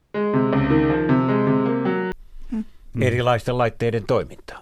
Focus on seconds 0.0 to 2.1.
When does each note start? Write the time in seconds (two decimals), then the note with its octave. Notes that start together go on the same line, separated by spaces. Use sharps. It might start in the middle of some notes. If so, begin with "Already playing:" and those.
0.14 G#3
0.34 C3
0.53 C#2
0.70 D#3
0.90 F3
1.09 C3
1.28 G#3
1.47 C3
1.65 A#3
1.85 F#3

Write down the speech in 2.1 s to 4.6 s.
hmm. erilaisten laitteiden toimintaa.